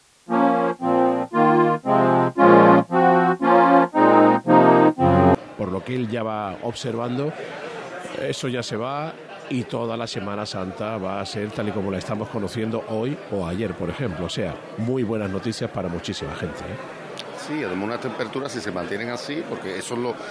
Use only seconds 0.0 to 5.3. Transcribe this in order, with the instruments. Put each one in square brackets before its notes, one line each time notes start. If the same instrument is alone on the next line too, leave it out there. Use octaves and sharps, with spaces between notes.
[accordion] F3 A#3 C#4
A#2 F3 C4
D#3 A#3 F4
C3 F3 G#3 C4
A#2 F3 G#3 C#4 F4
F3 C4 F#4
F3 A#3 C#4 F4
A#2 G#3 C4 D#4
C3 F3 A#3 D#4
F#2 C#3 F3 C4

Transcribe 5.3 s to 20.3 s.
por lo que él ya va observando, eso ya se va y toda la Semana Santa va a ser tal y como la estamos conociendo hoy o ayer, por ejemplo. O sea, muy buenas noticias para muchísima gente. ¿eh? Sí, además unas temperaturas si se mantienen así, porque eso es lo,